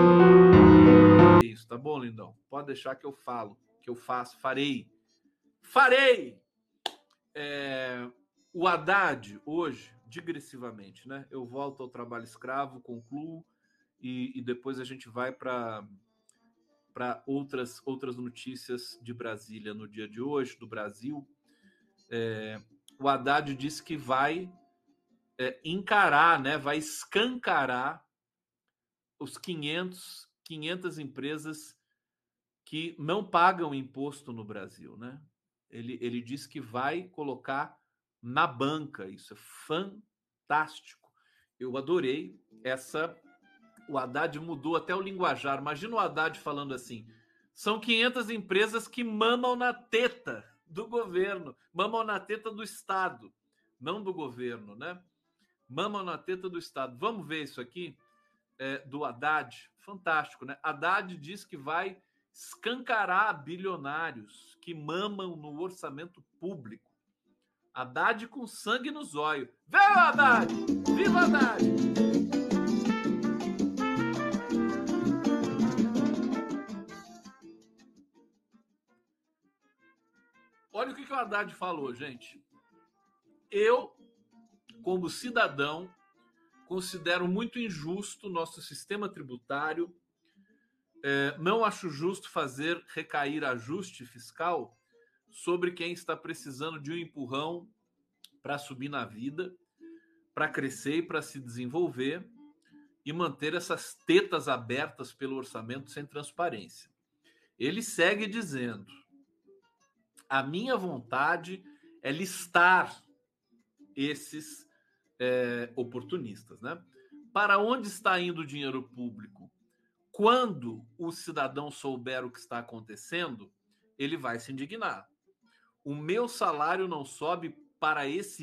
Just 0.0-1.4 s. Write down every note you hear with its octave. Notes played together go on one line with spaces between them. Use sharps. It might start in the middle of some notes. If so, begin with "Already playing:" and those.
Already playing: F3 B3
F#4
G#2
B3
F3